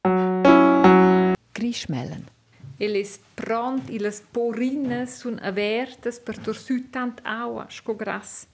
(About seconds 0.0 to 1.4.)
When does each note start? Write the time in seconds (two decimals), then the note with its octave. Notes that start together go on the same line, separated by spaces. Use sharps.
0.05 F#3
0.45 C#4 E4
0.84 F#3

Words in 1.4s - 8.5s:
grischmellen. E les pront e les porinas sun avertas per torsù tant aua sco gras.